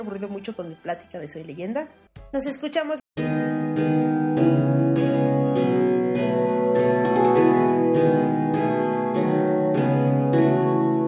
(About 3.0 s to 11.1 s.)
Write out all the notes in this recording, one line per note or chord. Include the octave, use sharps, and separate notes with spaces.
D#3 G#3 B3 D#5
D#3 G#3 B3
C#3 E3 B3
C#3 G#3 B3 C#5
B2 F#3 B3
B2 F#3 A3 B4
B2 A3 A4
F#4
G#4
A4
E3 G#3 B3 B4
D#3 G#3 B3
B2 A3 G#4
D#3 F#3 A3
C#3 G#3 B3
E3 A3 F#4